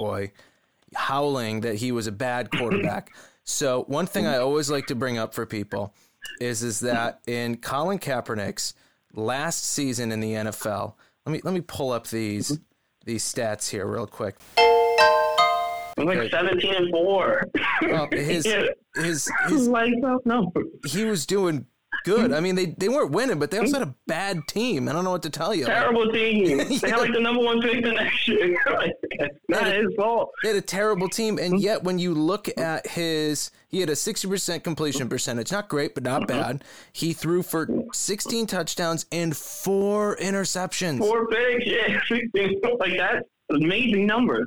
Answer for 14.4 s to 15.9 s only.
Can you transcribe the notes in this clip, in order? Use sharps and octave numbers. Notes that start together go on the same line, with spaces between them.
A#4 F5 A5
D#5 A5 C6 G6
F5 C6 D#6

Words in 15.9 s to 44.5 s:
Because, like seventeen and four. Well, his, yeah. his his like no. He was doing good. I mean, they, they weren't winning, but they also had a bad team. I don't know what to tell you. Terrible like, team. They had like the number one pick the next year. not his fault. They had a terrible team, and yet when you look at his, he had a sixty percent completion percentage. Not great, but not bad. He threw for sixteen touchdowns and four interceptions. Four picks, yeah, like that amazing numbers.